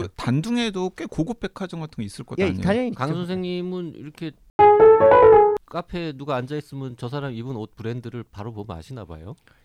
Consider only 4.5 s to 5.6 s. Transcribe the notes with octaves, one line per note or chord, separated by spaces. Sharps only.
G#4
A4
C#5
B4
A4
G#4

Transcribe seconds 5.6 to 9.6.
카페에 누가 앉아 있으면 저 사람 입은 옷 브랜드를 바로 보면 아시나 봐요.